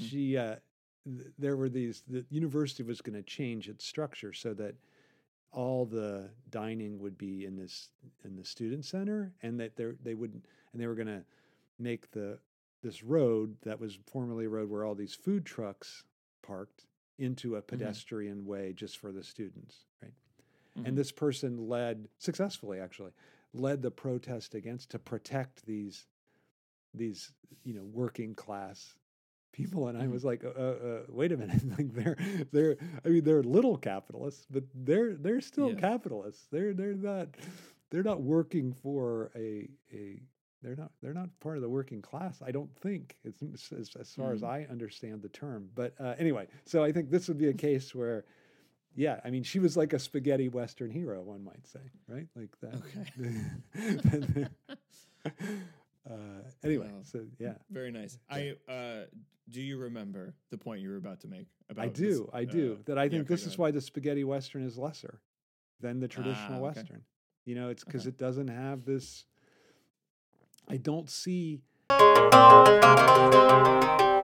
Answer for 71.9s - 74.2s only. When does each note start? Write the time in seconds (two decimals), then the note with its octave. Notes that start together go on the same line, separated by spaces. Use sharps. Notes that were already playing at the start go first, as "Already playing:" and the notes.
Already playing: C#4
71.99 G#3
72.16 A#2
72.32 A#2 C4
72.50 G#3
72.66 G#3
72.82 C3 A#3
72.97 D#3 A#3
73.08 C4
73.15 C3
73.32 G#3 C4
73.49 C3
73.65 D#3
73.82 D#3
73.99 G3